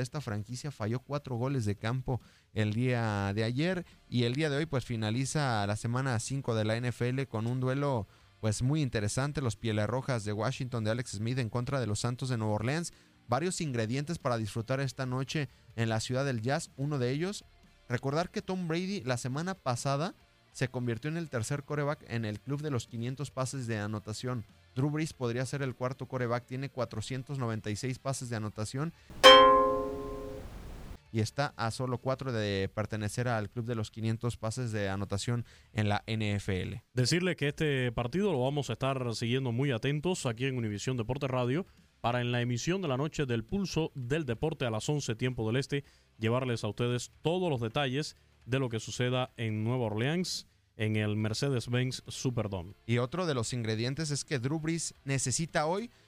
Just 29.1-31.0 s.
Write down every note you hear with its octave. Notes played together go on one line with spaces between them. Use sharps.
C#3 F3 C4 C6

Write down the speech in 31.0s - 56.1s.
y está a solo cuatro de pertenecer al club de los 500 pases de anotación en la NFL. Decirle que este partido lo vamos a estar siguiendo muy atentos aquí en Univisión Deporte Radio para en la emisión de la noche del pulso del deporte a las 11 tiempo del este llevarles a ustedes todos los detalles de lo que suceda en Nueva Orleans en el Mercedes-Benz Superdome. Y otro de los ingredientes es que Drew Brees necesita hoy